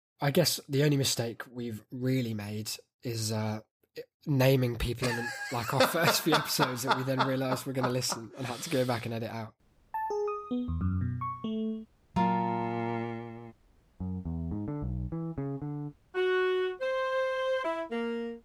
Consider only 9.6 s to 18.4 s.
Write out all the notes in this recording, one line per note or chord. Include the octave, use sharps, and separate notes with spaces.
A5
G#4
D#6
B3
E2
F#2
B2
C#6
A3
A#2 F#3 F4 A#4 A5
F#2
E2
G#2
D3
B1
E3
C#3
D3
F#4
C5
E4
A#3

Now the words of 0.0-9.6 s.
I guess, the only mistake we've really made is uh, naming people in like our first few episodes that we then realised we're going to listen and had to go back and edit out.